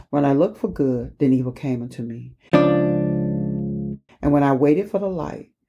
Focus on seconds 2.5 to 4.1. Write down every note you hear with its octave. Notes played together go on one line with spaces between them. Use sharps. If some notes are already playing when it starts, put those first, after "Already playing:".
C#2 C#3 F3 D4 D5